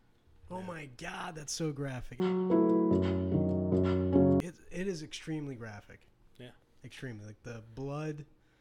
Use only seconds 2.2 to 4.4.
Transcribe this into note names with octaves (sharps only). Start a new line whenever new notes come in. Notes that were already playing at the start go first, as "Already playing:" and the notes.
Already playing: F#3
A3 E4 B4
F#2
D#3 F#3
F#2
C#3 F#3 C#4